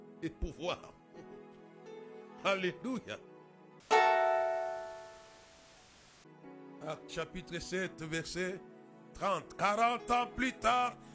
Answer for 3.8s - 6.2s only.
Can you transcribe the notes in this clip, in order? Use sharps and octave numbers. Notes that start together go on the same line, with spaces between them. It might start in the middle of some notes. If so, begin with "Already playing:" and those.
F#4 A4 A#4 E5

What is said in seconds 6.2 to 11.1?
Acte chapitre 7, verset 30. 40 ans plus tard,